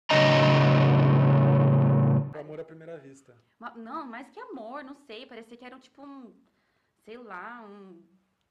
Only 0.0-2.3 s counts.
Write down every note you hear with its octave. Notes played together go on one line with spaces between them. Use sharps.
A2 C#3 F#3 D4 D#5 A#5